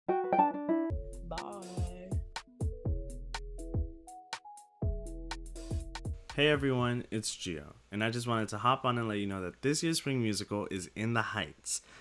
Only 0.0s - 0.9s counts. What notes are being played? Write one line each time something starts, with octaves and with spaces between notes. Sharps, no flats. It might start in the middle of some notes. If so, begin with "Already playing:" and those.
F#4 G5
B4
G5
D4 A5
D4
E4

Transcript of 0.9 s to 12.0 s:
bye. Hey everyone, it's Gio, and I just wanted to hop on and let you know that this year's spring musical is in the Heights.